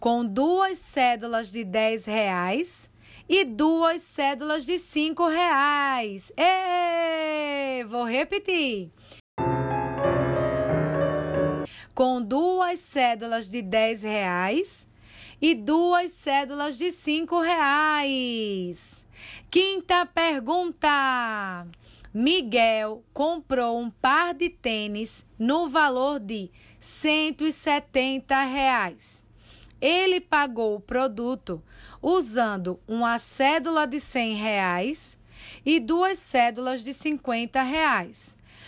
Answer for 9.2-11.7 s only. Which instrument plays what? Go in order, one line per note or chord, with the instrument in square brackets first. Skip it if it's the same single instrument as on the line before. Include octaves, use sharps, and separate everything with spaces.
[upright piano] C#2 C3 F3 A5
G#5
C#5
C#2 C3 F3 D5
D#5
D#2 D3 F#3 D#5
C#5
D5
D#2 D3 F#3 C#5